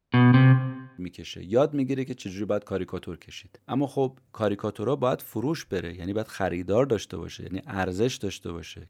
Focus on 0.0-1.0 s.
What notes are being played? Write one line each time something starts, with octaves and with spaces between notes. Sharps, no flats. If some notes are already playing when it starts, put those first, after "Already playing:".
B2
C3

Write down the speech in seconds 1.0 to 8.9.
می‌کشه. یاد می‌گیره که چجوری باید کاریکاتور کشید. اما خب کاریکاتورها باید فروش بره یعنی باید خریدار داشته باشه یعنی ارزش داشته باشه.